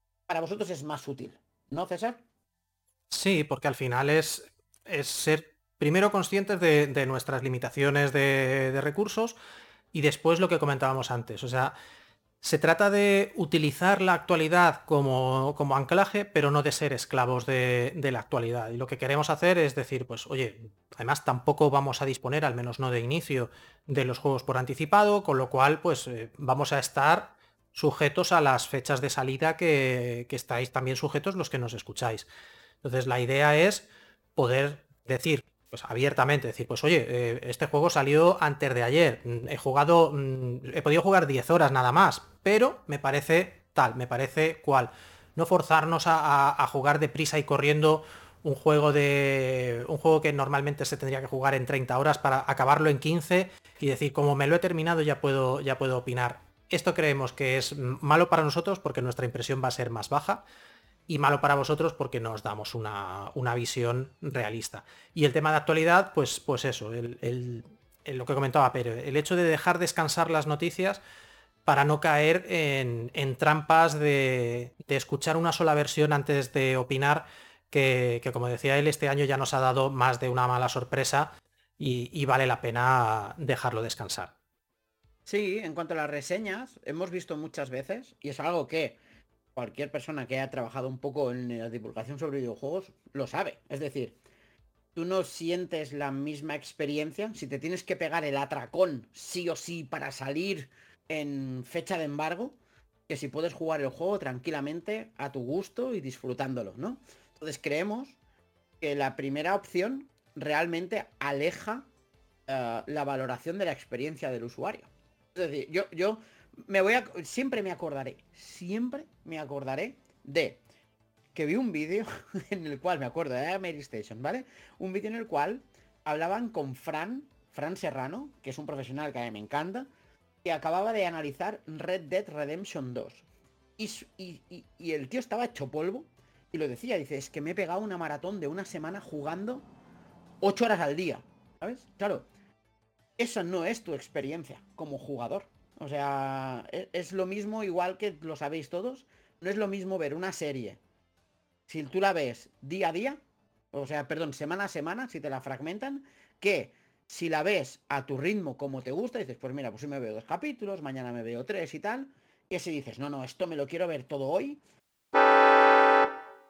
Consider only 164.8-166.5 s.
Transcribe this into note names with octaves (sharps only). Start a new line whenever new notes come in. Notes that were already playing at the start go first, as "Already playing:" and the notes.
C#4 D#4 G4 A4 B4